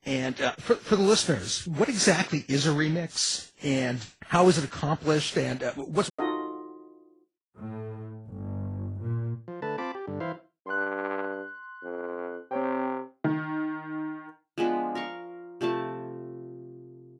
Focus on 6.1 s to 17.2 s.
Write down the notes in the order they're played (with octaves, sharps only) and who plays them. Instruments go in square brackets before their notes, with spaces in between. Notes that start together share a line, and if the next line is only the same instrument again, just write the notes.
[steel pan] D#4 F4 F#4 A4 D#5
[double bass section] A2
G1
A#2
[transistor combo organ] F3
D3 A3 B4 A5
C4 F4 A5 B5 D6
G4
G2 D3
E3 E4 C5 F5
[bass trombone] G2 [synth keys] C6 F#6
[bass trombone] F2
[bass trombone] C3 [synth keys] C4 C#5 G5
[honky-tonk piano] D#3
[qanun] F3 G#3 B3 D4
A#4 F5 C#6
C3 F3 A3 A5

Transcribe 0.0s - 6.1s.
and uh, for, for the listeners, what exactly is a remix, and how is it accomplished, and uh, what's